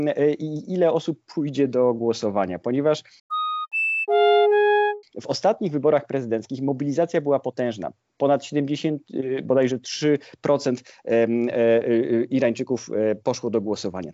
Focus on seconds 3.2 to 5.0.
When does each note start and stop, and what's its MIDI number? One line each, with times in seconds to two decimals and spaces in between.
3.31 3.64 87
3.73 4.03 100
4.09 4.96 68
4.09 4.45 77
4.51 4.91 80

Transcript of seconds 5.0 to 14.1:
w ostatnich wyborach prezydenckich mobilizacja była potężna. Ponad 70, y, bodajże 3% e, y, Irańczyków e, poszło do głosowania.